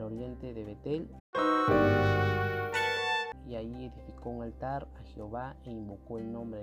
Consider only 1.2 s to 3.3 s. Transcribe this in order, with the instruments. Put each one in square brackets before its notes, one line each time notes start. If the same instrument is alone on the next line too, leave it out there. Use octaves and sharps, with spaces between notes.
[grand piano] D#4 B4 C5 [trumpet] F#4 [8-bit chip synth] C#6 E6
[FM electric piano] G1 G#2 [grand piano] G4 D5 [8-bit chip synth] A#4
[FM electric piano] B4 F#5 C#6 [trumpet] A5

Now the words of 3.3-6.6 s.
y ahí edificó un altar a Jehová e invocó el nombre